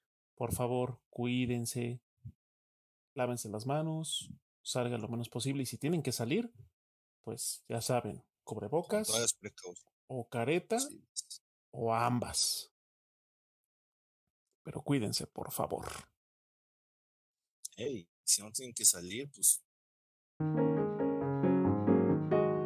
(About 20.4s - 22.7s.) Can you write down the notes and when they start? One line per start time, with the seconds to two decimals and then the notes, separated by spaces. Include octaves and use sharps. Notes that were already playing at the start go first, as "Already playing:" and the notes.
Already playing: D#3
20.54 A#3 C#4 A#4
20.77 G#3
20.99 C#4 A#4
21.21 C#3
21.43 F#3 C#4
21.65 G#2
21.87 F#3 A#3 C#4 G#4
22.09 D#3
22.31 G#3 F#4 D#5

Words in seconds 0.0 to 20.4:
por favor, cuídense, lávense las manos, salgan lo menos posible y si tienen que salir, pues ya saben, cubrebocas o careta o ambas. Pero cuídense, por favor. Hey, si no tienen que salir, pues